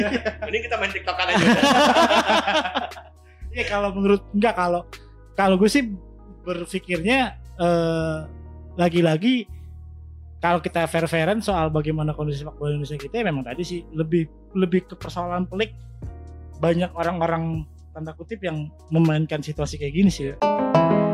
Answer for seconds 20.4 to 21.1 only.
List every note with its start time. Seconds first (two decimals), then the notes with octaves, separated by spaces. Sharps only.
20.42 G#3 D4
20.59 C4
20.74 E3 E4
20.90 G#3